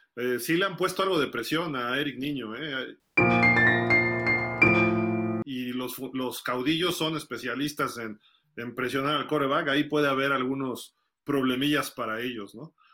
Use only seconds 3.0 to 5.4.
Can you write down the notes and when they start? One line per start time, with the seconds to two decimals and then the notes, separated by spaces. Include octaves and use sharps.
3.17 A#2 F3 D7
3.43 C7
3.57 A6
3.67 A#6
3.90 C7
4.27 C7
4.62 A2 F3 D7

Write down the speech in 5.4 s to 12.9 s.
Y los, los caudillos son especialistas en, en presionar al coreback. Ahí puede haber algunos problemillas para ellos, ¿no?